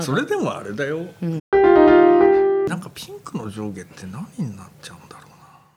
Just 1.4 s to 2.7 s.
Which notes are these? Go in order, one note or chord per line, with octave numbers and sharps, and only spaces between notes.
G4
F4
D#4
F4
G4